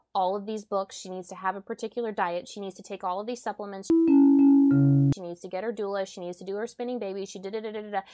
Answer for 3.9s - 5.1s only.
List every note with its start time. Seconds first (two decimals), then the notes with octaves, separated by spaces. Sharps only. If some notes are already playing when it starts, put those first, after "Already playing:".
Already playing: E4
4.08 C#4
4.39 C#4
4.71 C#3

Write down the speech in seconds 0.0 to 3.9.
all of these books. She needs to have a particular diet. She needs to take all of these supplements.